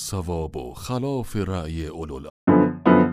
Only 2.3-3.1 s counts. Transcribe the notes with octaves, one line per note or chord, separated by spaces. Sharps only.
F#2 D3 F3 B3
F#2 D3 F3 B3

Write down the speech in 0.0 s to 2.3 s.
ثواب و خلاف رأی اولو